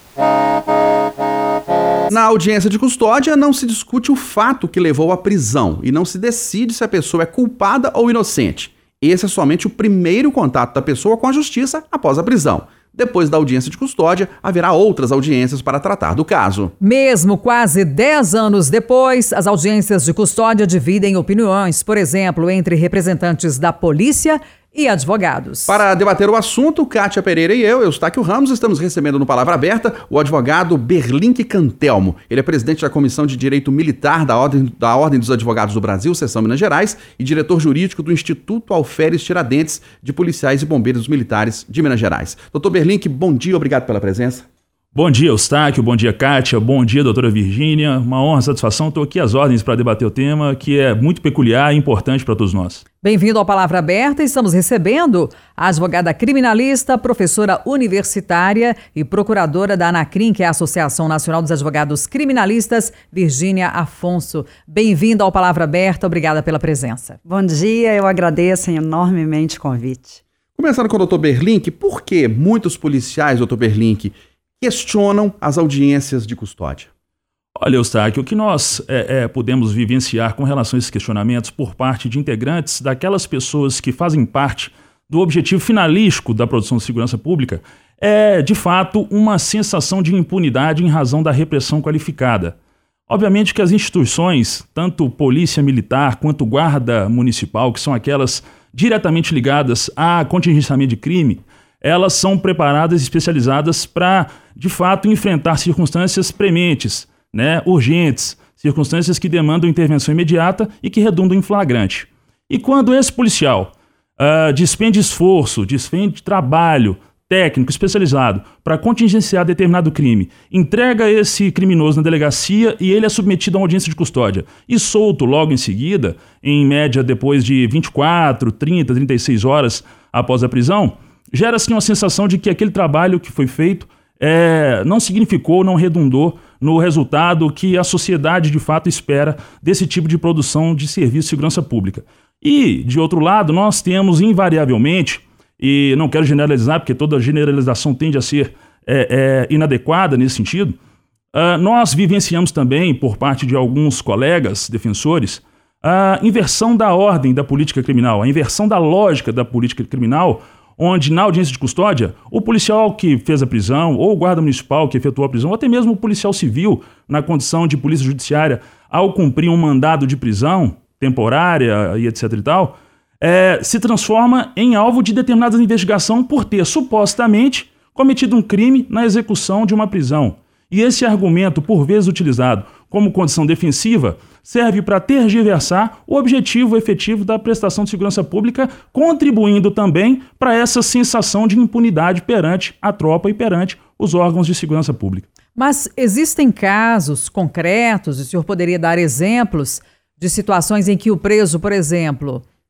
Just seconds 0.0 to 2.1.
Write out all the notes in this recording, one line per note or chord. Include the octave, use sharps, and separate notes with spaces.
C#3 G#3 D#4
C#3 G#3 D#4
C#3 G#3 D#4
C#3 F3 G#3